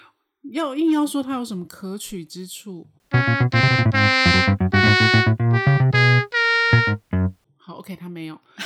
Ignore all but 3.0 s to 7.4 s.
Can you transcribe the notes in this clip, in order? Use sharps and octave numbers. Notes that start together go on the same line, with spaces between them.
B2 C#4
A#2
B2
A#2 C4
C3
B2
A#2
A2
G#2 C4
F2
F#2
G2
F#2
G2 F#4
A2
G#2
A2
A2
A2
A#2
G4
C#3
C3
B2 G#4
A#4
A#2
G#2
F#2